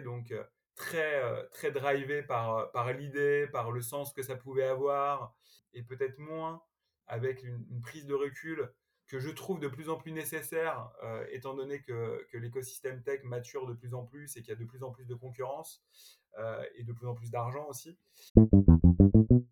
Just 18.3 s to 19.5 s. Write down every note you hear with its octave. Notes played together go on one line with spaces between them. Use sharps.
A2
G2
E2
F2
G2
A2
B2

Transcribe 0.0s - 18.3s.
Donc, très, euh, très drivé par, euh, par l'idée, par le sens que ça pouvait avoir, et peut-être moins avec une, prise de recul que je trouve de plus en plus nécessaire, euh, étant donné que, que l'écosystème tech mature de plus en plus et qu'il y a de plus en plus de concurrence et de plus en plus d'argent aussi.